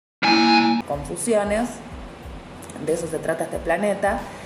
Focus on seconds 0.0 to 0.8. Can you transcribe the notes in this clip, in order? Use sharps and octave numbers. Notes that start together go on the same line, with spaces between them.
C2 A#3 E4 G#5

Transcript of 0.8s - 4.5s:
confusiones, de eso se trata este planeta.